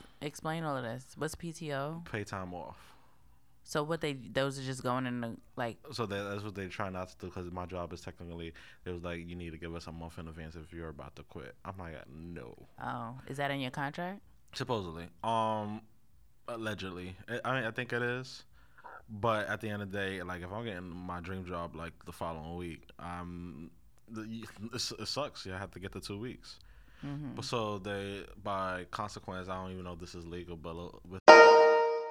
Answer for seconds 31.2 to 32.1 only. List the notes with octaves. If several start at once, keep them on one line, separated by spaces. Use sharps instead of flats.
A#4 D#5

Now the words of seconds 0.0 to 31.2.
Explain all of this. What's PTO? pay time off. So what they? Those are just going in the like. So that, that's what they try not to do because my job is technically it was like you need to give us a month in advance if you're about to quit. I'm like, no. Oh, is that in your contract? Supposedly, um, allegedly, I I mean, I think it is. But at the end of the day, like if I'm getting my dream job like the following week, um, the, it, it sucks. Yeah, I have to get the two weeks. But so they, by consequence, I don't even know if this is legal, but we'll